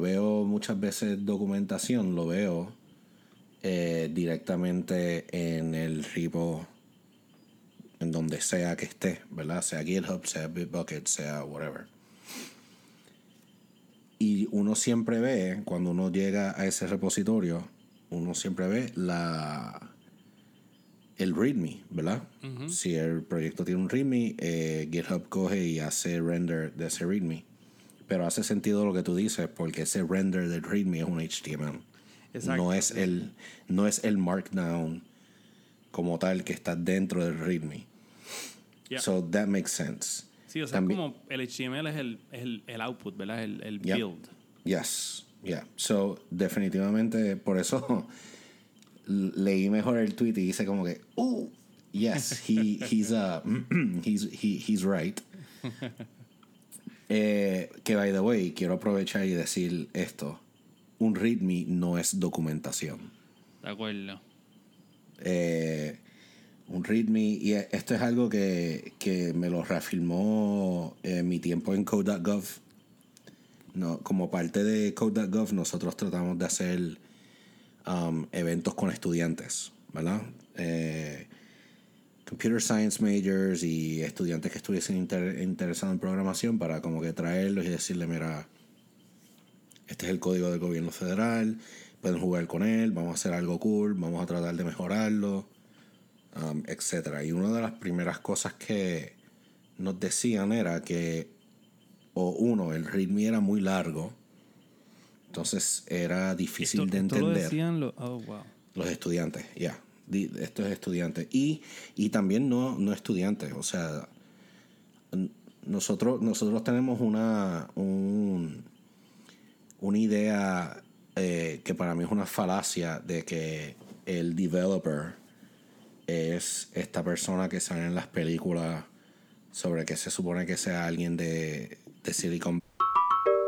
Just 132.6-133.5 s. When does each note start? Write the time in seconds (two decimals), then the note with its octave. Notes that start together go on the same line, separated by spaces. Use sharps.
132.80 C#6 E6
132.95 B5 D6
133.11 C#6 E6
133.26 G4 A#4 D5